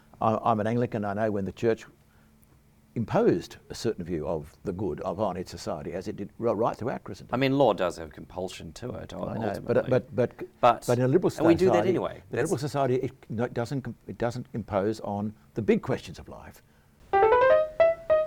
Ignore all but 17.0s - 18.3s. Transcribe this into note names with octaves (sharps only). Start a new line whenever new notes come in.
G4
A4
B4
C5
D#5
E5
D#5